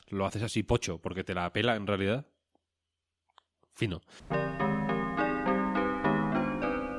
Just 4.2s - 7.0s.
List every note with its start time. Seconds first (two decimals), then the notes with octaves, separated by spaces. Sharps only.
4.30 D3 F3 C4 G4 D5
4.60 D#3 G#3 C4 G4
4.89 F3 C4 G4
5.17 C4 D#4 G#4 D5
5.46 G3 C4 G4
5.75 C4 D#4 G4 B4
6.04 D#3 G#3 B3 D#4 G4
6.32 B3 D4 F4 C5
6.62 C4 D#4 B4 D5